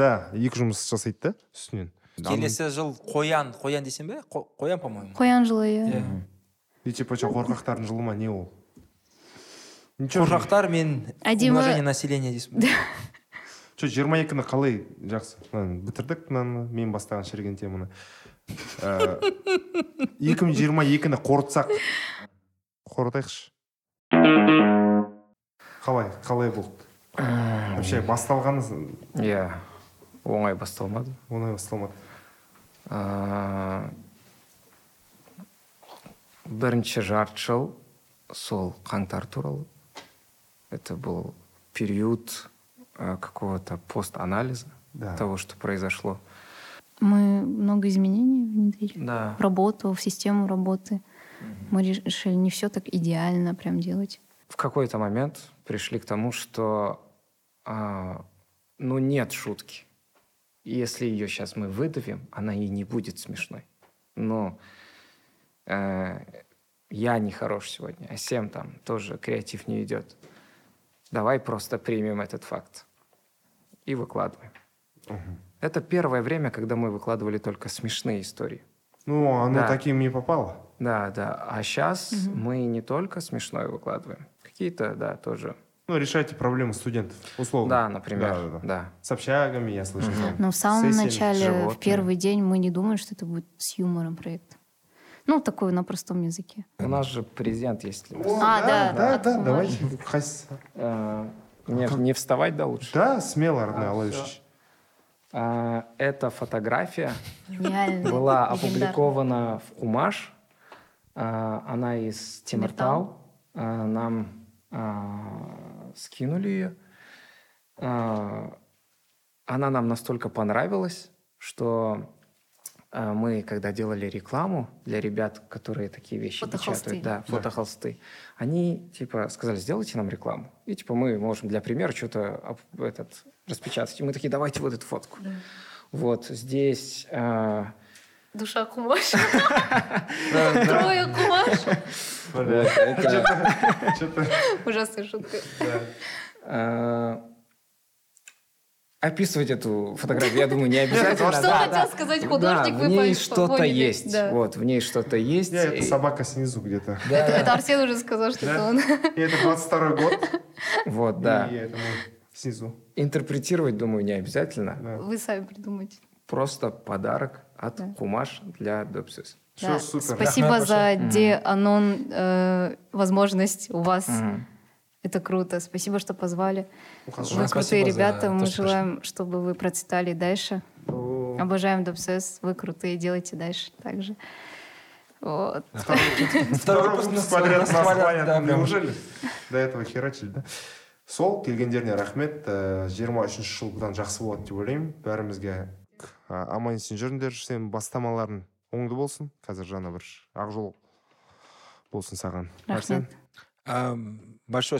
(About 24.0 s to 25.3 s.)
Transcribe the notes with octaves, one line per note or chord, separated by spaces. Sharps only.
E2
D#3
G#2
D#3
G#2